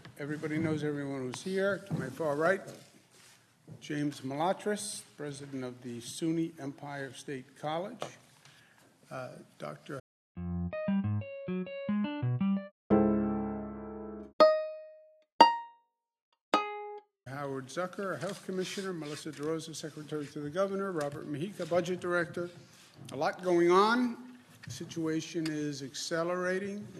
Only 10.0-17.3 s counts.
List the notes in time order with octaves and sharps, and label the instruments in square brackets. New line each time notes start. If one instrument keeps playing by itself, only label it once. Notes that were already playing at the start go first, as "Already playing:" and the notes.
[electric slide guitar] F2
D#5
G3
G#2
C#5
F#3
C#5
G#3
D4
B2
G3
D5
[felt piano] C#2 G#2 E4 A4 C5
[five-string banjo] D#5
A#5
G#4